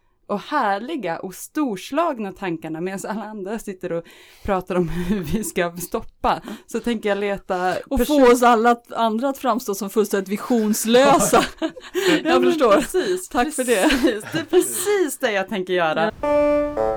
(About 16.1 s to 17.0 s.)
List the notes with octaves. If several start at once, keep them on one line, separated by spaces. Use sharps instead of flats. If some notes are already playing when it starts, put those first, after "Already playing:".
D4
A2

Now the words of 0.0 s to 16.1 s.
och härliga och storslagna tankarna medan alla andra sitter och pratar om hur vi ska stoppa. Så tänker jag leta Och få oss alla att, andra att framstå som fullständigt visionslösa. jag förstår. Precis, Tack för det. precis. Det är precis det jag tänker göra.